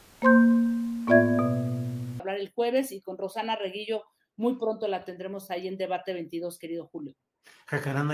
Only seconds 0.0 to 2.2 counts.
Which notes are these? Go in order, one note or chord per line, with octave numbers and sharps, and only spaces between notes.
A#3 C5 C6 G6
A2 B3 F4 D5 E5 G#6
B2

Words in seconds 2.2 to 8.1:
hablar el jueves y con Rosana Reguillo muy pronto la tendremos ahí en Debate 22, querido Julio. Jacaranda,